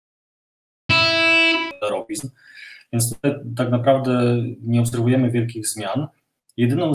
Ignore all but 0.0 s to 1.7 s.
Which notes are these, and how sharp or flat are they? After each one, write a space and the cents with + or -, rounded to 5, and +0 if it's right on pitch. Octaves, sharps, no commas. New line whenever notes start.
E4 +0